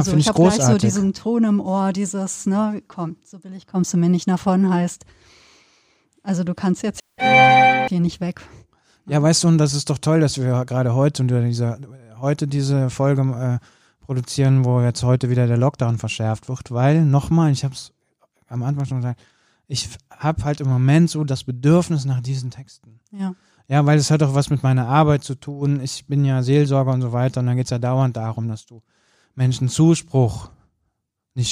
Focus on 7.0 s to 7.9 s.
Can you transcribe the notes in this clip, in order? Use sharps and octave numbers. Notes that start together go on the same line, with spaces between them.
C3 A3 C4 G5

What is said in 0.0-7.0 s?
also ich, ich habe gleich so diesen Ton im Ohr, dieses, ne, komm, so billig kommst du mir nicht davon, heißt, also du kannst jetzt